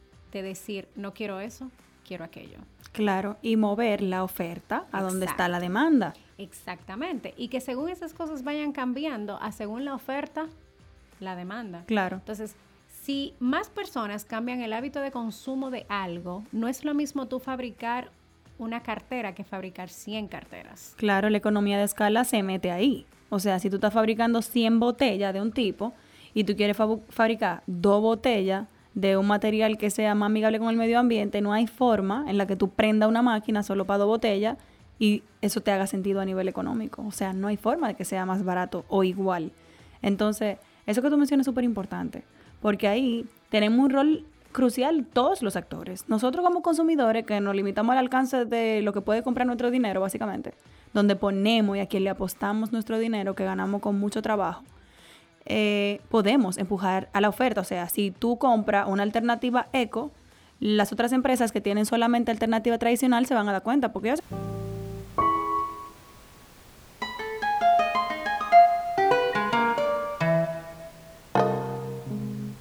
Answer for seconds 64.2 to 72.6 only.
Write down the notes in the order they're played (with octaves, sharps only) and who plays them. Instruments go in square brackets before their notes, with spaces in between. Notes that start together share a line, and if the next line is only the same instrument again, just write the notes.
[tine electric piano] A1 G3 G4
[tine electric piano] E4 G#4 B5 [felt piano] C#6
[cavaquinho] B5
A4
G#5
F5
D#5
C6
D#4
G#5
D#6
F5
[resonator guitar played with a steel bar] G4
B4
G#3
A#3
D5
E3
[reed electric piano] C3 G3 A#4 [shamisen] F4 A4 D#5
[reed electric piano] C3 G#3